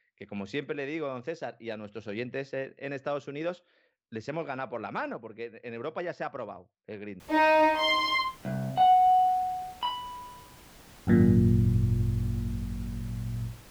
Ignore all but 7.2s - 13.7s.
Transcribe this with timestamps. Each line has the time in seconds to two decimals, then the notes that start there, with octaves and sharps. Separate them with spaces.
7.32 D#4
7.77 C6
8.45 C2
8.77 F#5
9.83 B5
11.07 G#1 F#2 A#2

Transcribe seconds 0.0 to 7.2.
que como siempre le digo, don César, y a nuestros oyentes en Estados Unidos, les hemos ganado por la mano, porque en Europa ya se ha aprobado el Green